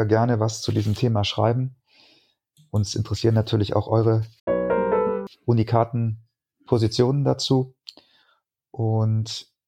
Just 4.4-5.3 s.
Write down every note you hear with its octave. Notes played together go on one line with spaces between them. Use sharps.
B1 B4 C#5
A#4 C5
G3
A4 B4
G3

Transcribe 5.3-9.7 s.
unikaten Positionen dazu. Und